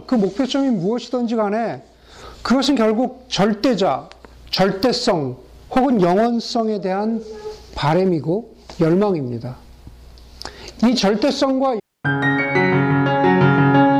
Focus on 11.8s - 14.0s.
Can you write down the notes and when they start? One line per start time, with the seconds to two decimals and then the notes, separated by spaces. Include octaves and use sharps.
12.04 C#3 G6
12.22 C#3 A#6
12.38 C#4 C#7
12.55 F#3 B6
12.72 C#3
12.90 C#3
13.06 C#4
13.24 F#3
13.41 C#3
13.58 C#3
13.74 C#4